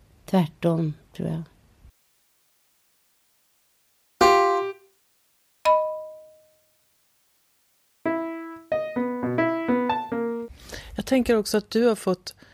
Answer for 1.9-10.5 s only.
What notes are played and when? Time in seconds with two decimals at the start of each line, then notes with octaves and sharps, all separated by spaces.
4.21 F4 G4
5.65 D#5 B5
8.05 E4
8.72 D#5
8.96 B3
9.23 B2
9.38 E4
9.68 B3
9.89 A5
10.12 A#3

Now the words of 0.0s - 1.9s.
Tvärtom, tror jag.